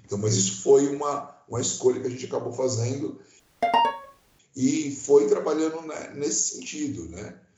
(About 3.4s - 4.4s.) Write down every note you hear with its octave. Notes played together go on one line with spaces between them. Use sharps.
F5
A#5
C#5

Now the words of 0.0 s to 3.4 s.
Então, mas isso foi uma, uma escolha que a gente acabou fazendo